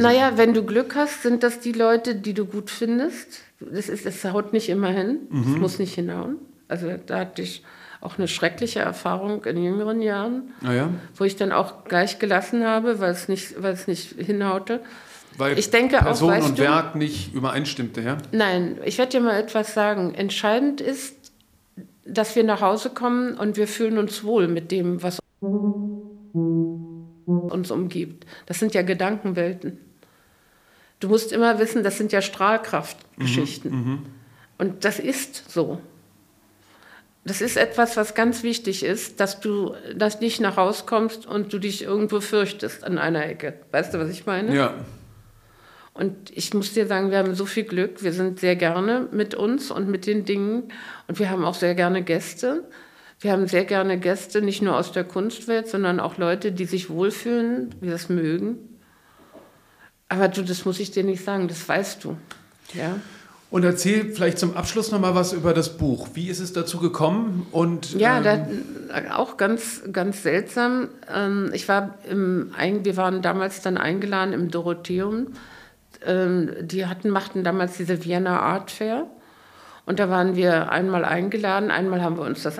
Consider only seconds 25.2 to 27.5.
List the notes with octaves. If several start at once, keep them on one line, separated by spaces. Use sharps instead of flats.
G3
G#3
G#3
E3
F3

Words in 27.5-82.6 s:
uns umgibt. Das sind ja Gedankenwelten. Du musst immer wissen, das sind ja Strahlkraftgeschichten. Mhm, mhm. und das ist so das ist etwas, was ganz wichtig ist, dass du das nicht nach Hause kommst und du dich irgendwo fürchtest an einer Ecke. Weißt du, was ich meine? Ja. Und ich muss dir sagen, wir haben so viel Glück. Wir sind sehr gerne mit uns und mit den Dingen. Und wir haben auch sehr gerne Gäste. Wir haben sehr gerne Gäste, nicht nur aus der Kunstwelt, sondern auch Leute, die sich wohlfühlen, die das mögen. Aber du, das muss ich dir nicht sagen, das weißt du. Ja. Und erzähl vielleicht zum Abschluss noch mal was über das Buch. Wie ist es dazu gekommen? Und, ja, ähm da, auch ganz, ganz seltsam. Ähm, ich war im, wir waren damals dann eingeladen im Dorotheum. Ähm, die hatten, machten damals diese Vienna Art Fair. Und da waren wir einmal eingeladen, einmal haben wir uns das